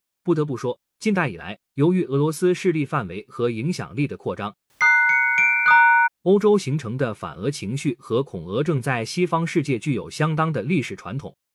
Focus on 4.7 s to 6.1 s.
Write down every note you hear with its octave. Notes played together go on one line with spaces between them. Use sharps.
A#5 D#6 F#6 C7
C#7
D7
A#5 D#6 F#6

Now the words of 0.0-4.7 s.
不得不说，近代以来，由于俄罗斯势力范围和影响力的扩张，